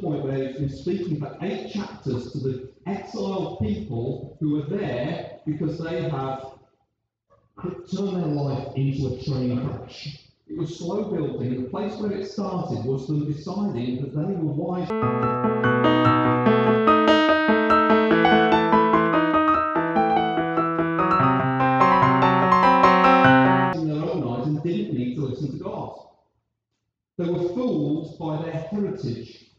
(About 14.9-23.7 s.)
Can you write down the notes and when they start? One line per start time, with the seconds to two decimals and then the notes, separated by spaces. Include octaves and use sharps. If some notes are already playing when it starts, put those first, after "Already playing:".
Already playing: A3
15.02 B2 D#6
15.23 B2 E6
15.44 A3
15.64 B2 F#6
15.84 D#4
16.05 B2 E6
16.25 B2
16.46 A3
16.66 A3
16.87 D#4 D#6
17.08 D#4
17.29 D#4
17.48 A3
17.70 D#4 E6
17.90 A3
18.11 E3
18.25 F#5
18.31 A3
18.52 E3 A5
18.72 A3 B5
18.93 E3 C6
19.13 D#4 D#6
19.33 D#4 D#6
19.48 D#6
19.54 D#4 E6
19.75 E3 A5
19.96 A3 G5
20.10 G5
20.16 E3 F#5
20.37 E3
20.57 E3 E6
20.79 E3
20.99 F#3 D#6
21.11 E6
21.19 C3 D#6
21.39 C3
21.60 C4
21.80 F#3 C6
21.92 B5
22.02 C3 C6
22.22 F#3 A5
22.42 F#3
22.52 C6
22.63 C4 B5
22.83 F#3 C6
23.04 C4 E6
23.24 C3 F#6
23.45 F#3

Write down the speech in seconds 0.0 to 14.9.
point where he's been speaking for eight chapters to the exiled people who are there because they have turned their life into a train crash. It was slow building. The place where it started was them deciding that they were wise